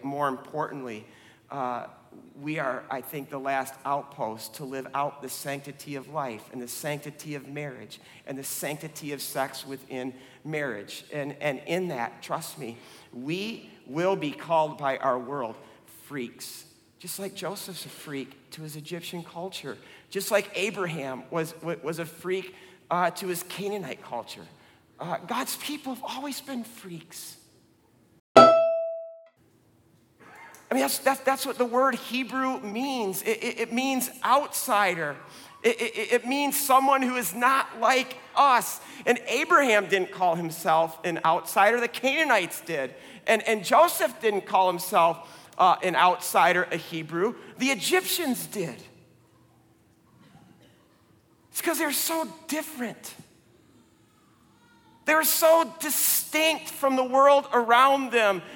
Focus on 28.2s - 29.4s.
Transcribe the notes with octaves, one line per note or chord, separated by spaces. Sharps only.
E5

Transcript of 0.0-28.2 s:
more importantly, uh, we are, I think, the last outpost to live out the sanctity of life and the sanctity of marriage and the sanctity of sex within marriage. And, and in that, trust me, we will be called by our world freaks. Just like Joseph's a freak to his Egyptian culture, just like Abraham was, was a freak uh, to his Canaanite culture. Uh, God's people have always been freaks.